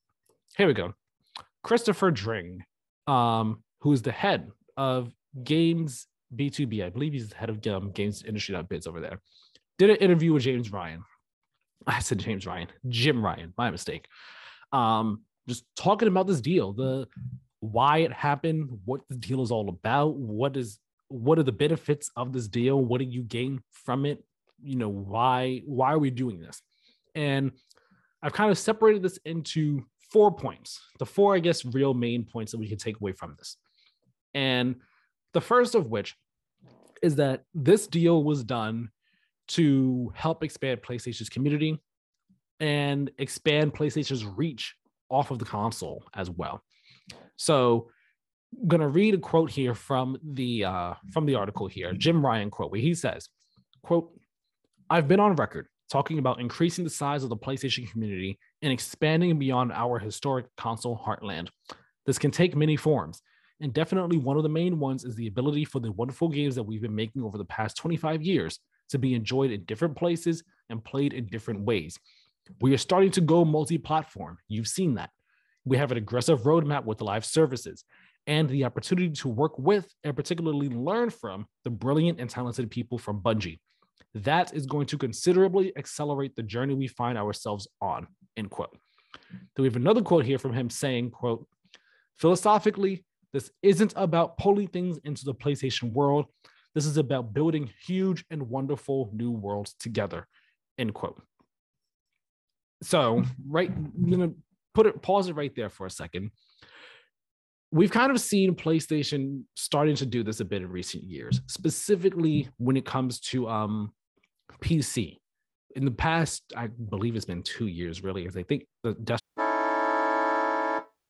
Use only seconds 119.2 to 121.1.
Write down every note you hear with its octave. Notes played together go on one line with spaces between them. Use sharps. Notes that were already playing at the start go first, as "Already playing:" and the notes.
C#4 D#4 E4 A4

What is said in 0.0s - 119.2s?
Here we go. Christopher Dring. Um, who is the head of Games B2B. I believe he's the head of um, Games Industry.biz over there. Did an interview with James Ryan. I said James Ryan, Jim Ryan, my mistake. Um, just talking about this deal, the why it happened, what the deal is all about, what is what are the benefits of this deal, what do you gain from it, you know, why why are we doing this? And I've kind of separated this into four points. The four, I guess, real main points that we can take away from this. And the first of which is that this deal was done to help expand PlayStation's community and expand PlayStation's reach off of the console as well. So I'm gonna read a quote here from the uh, from the article here, Jim Ryan quote, where he says, "quote I've been on record talking about increasing the size of the PlayStation community and expanding beyond our historic console heartland. This can take many forms, and definitely one of the main ones is the ability for the wonderful games that we've been making over the past 25 years to be enjoyed in different places and played in different ways. We are starting to go multi platform. You've seen that. We have an aggressive roadmap with live services and the opportunity to work with and particularly learn from the brilliant and talented people from Bungie. That is going to considerably accelerate the journey we find ourselves on. End quote. Then we have another quote here from him saying, quote, philosophically, this isn't about pulling things into the PlayStation world. This is about building huge and wonderful new worlds together. End quote. So, right, I'm gonna put it pause it right there for a second. We've kind of seen PlayStation starting to do this a bit in recent years, specifically when it comes to um PC. In the past, I believe it's been two years really, as I think the Death